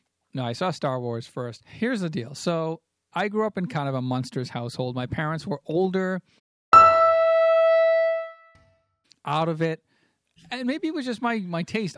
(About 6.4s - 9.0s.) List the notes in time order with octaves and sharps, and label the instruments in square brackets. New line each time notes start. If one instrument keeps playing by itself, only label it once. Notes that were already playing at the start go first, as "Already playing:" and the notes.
[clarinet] E5 [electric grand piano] E6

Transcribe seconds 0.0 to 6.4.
No, I saw Star Wars first. Here's the deal. So I grew up in kind of a monster's household. My parents were older,